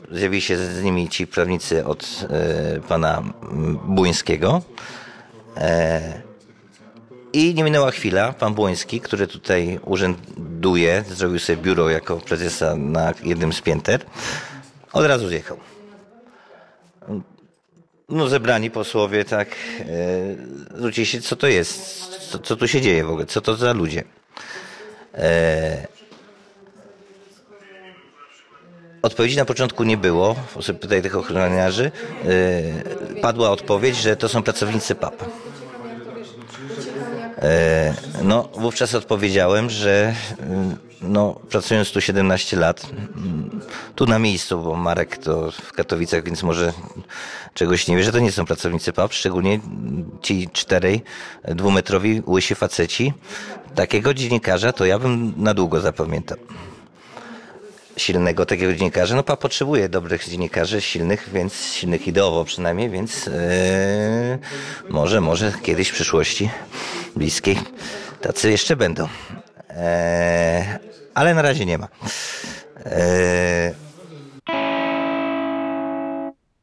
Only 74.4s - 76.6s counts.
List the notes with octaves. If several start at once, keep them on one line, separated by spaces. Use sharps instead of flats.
C#4 E4